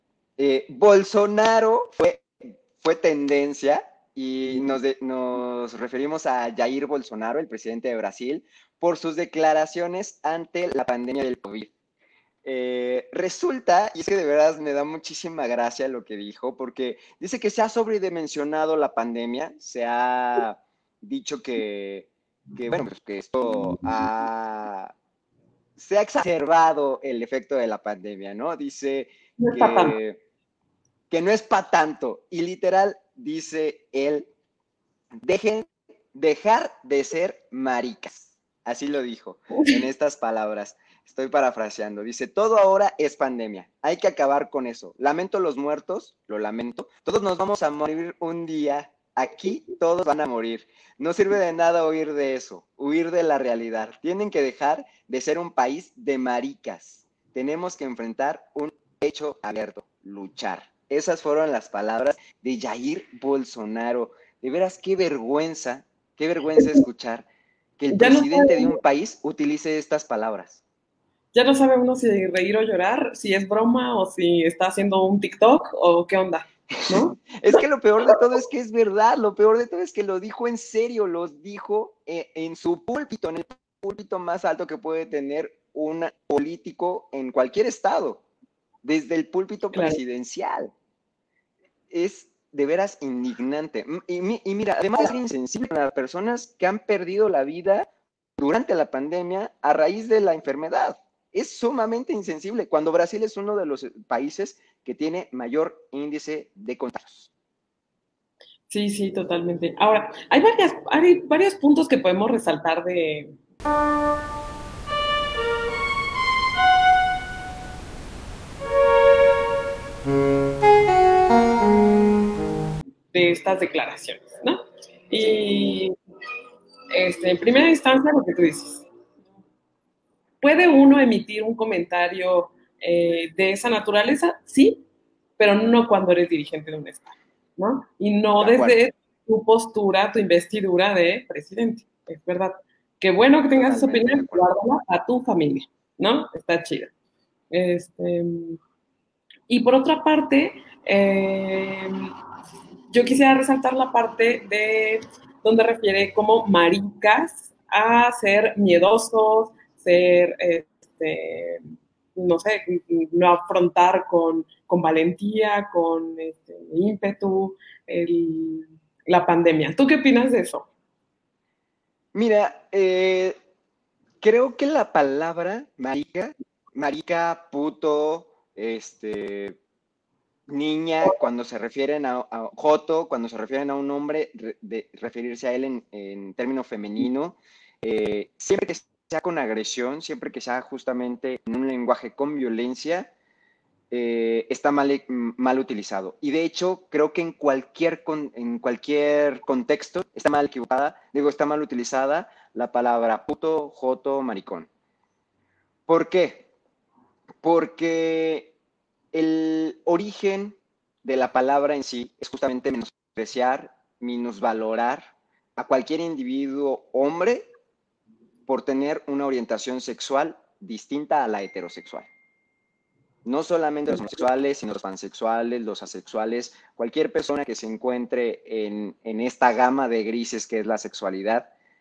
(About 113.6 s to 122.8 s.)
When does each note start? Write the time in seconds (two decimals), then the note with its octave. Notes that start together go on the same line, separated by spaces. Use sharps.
113.65 D4
114.88 D5
115.37 A#4
115.70 C#6
116.15 C6
116.55 F#5
118.63 A#4 C#5
120.06 C#3
120.62 G#4
120.88 F#4
121.29 A#3
121.61 G#3
122.37 D#3